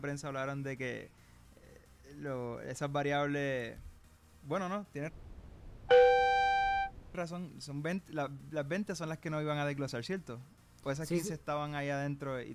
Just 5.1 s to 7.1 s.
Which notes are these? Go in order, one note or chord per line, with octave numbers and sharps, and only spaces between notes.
B4 G5